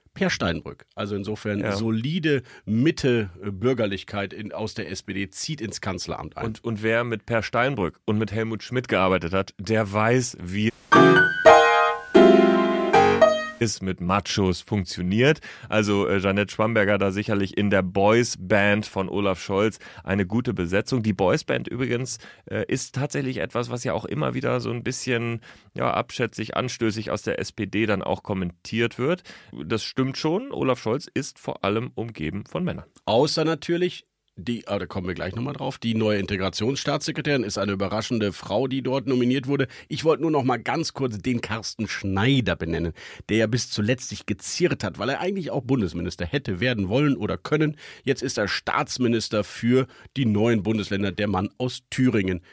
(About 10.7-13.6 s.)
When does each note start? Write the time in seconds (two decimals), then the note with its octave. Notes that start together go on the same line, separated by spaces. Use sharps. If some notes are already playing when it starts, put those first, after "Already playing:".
10.92 C#3 E3 F#3 F#4 D6 G6
11.16 F#6
11.45 A#4 D#5 F5 G5 G#5 C6
12.14 F#3 G#3 C4 E4 F4 G4
12.93 F#1 G#4 G5
13.21 D#5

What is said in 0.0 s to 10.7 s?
Per Steinbrück. Also insofern ja. solide Mitte äh, Bürgerlichkeit in, aus der SPD zieht ins Kanzleramt ein. Und, und wer mit Per Steinbrück und mit Helmut Schmidt gearbeitet hat, der weiß, wie